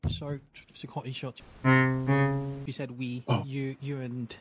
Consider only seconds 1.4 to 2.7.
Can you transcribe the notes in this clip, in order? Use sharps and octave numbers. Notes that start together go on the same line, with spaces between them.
C3
C#3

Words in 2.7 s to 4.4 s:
You said we, oh. you, you, and.